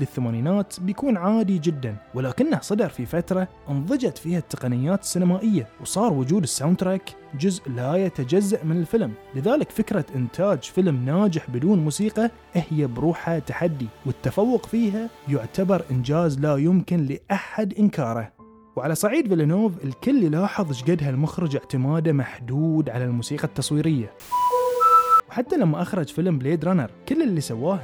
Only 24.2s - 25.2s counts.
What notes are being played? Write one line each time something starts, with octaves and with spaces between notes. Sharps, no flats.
B5
B4
B4
E6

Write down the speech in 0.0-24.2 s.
للثمانينات بيكون عادي جدا. ولكنه صدر في فترة انضجت فيها التقنيات السينمائية وصار وجود ال soundtrack جزء لا يتجزأ من الفيلم. لذلك فكرة إنتاج فيلم ناجح بدون موسيقى هي بروحها تحدي والتفوق فيها يعتبر إنجاز لا يمكن لأحد إنكاره. وعلى صعيد فيلنوف الكل يلاحظ إيش قد هالمخرج اعتماده محدود على الموسيقى التصويرية.